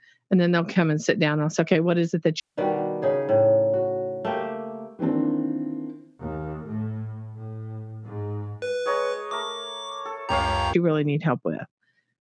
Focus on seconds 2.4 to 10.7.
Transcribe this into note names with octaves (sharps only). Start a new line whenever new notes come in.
B2 D#3 G3 F#4
C#3 D#4 G#4
A2
F#4
A3 A#3 G4
D#3 E3 A#3 C4 D4
D#2
A2
A2
G#2
B4
G#3 C#5 A#5
A3 A#4 D6
A4
C#2 F#2 G4 C#5 F5 A#5